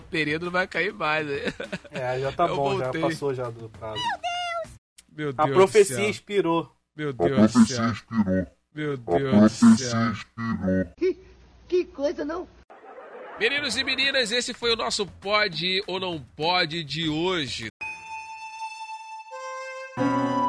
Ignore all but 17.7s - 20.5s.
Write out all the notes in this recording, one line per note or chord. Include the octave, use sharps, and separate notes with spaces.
A5 D#7
C5
B2 C4 C#4 B5